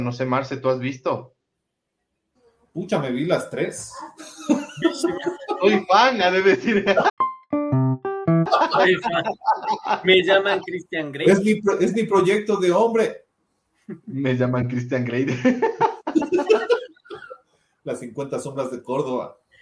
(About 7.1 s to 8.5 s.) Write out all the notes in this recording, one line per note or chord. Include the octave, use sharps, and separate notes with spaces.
C6
D4
C3
G4
E3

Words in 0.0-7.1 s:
No sé, Marce, ¿tú has visto? Pucha, me vi las tres. Soy fan, ha de decir.